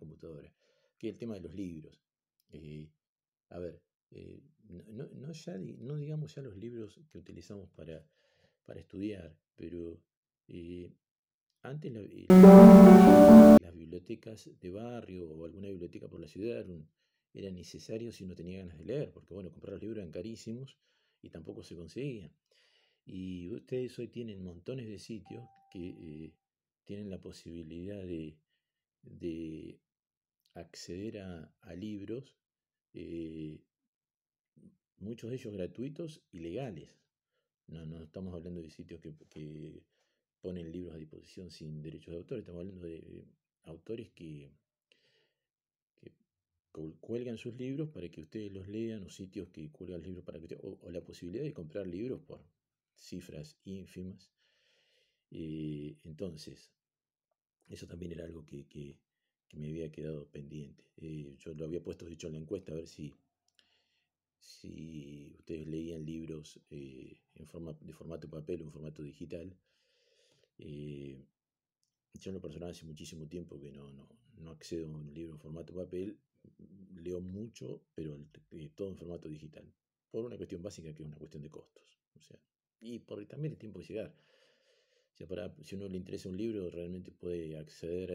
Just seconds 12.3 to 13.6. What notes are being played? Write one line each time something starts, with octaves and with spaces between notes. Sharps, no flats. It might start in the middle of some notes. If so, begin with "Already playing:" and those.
Already playing: F#3
G3
A3
F#4
D4
A3